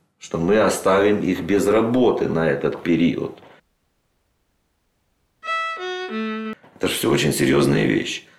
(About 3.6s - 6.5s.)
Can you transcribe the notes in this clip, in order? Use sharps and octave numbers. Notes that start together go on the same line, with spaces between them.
E5
F#4
A3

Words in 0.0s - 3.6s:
что мы оставим их без работы на этот период.